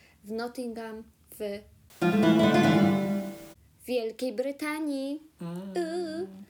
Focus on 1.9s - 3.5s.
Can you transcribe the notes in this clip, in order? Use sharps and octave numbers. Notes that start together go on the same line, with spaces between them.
F3 F4
A3
E3 E4
E4
D3 D#4
F4
E3 E4
G3